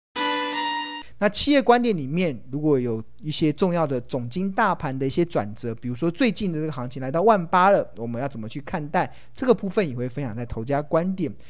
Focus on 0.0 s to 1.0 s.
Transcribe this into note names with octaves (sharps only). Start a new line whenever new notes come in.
D4 B4
A#5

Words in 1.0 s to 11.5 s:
那企业观点里面，如果有一些重要的总经大盘的一些转折，比如说最近的这个行情来到万八了，我们要怎么去看待这个部分，也会分享在《投家观点》。